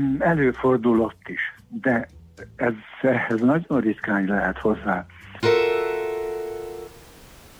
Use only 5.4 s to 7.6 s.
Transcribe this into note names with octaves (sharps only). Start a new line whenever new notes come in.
F4 F#4 A4 A#4 E5